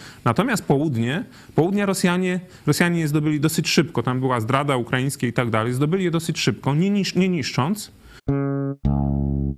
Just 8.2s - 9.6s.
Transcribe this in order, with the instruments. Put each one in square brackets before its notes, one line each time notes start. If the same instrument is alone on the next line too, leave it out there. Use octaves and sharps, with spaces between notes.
[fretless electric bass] C#3
C#2